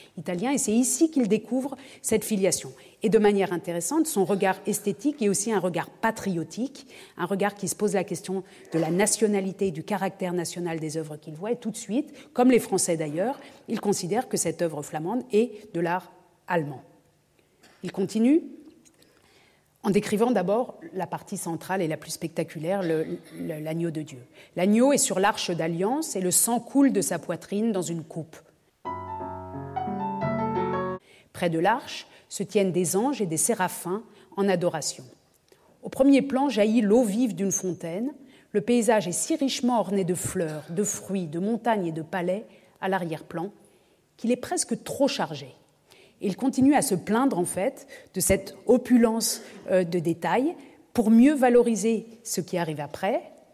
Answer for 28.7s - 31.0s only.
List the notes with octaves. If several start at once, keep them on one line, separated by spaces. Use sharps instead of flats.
F#2 B5
A5
F#2
C#3
F#5
G3
A5
F#1 E5
A4
F#3 A4
C#5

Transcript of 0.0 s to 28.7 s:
italien, et c'est ici qu'il découvre cette filiation. Et de manière intéressante, son regard esthétique est aussi un regard patriotique, un regard qui se pose la question de la nationalité et du caractère national des œuvres qu'il voit, et tout de suite, comme les Français d'ailleurs, il considère que cette œuvre flamande est de l'art allemand. Il continue en décrivant d'abord la partie centrale et la plus spectaculaire, l'agneau de Dieu. L'agneau est sur l'arche d'alliance et le sang coule de sa poitrine dans une coupe.